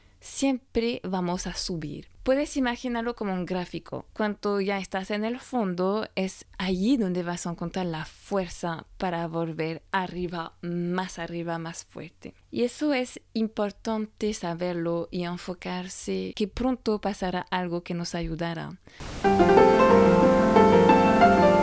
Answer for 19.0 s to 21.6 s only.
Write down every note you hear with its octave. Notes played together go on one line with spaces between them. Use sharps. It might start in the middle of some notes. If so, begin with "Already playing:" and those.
G2 G4
F3 F4
G4
C4 A4
A3
C5
G2 A#4
F3
C4
A3
G2 A4
F3 A#4
C4 A5
A3
G2 F5
F3 D5